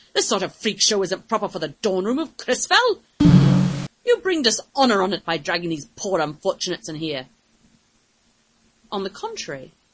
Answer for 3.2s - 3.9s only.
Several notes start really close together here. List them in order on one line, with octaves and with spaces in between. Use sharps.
D4 F3 C#3 F#3